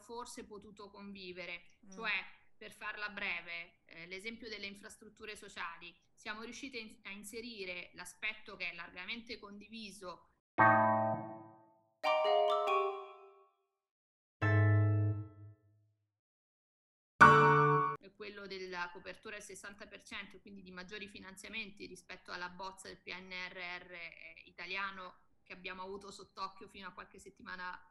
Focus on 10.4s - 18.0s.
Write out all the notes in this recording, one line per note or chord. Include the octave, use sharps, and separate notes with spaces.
A2 D#4
D#5 F#5 G5 A#5 C6 D6
G#4 D#5 F5 F#5
C6 D6 E6
G4 G5 C#6 D#7
G#2 A4 E5 A6
D3 A#5 C#6 D6 E6 F#6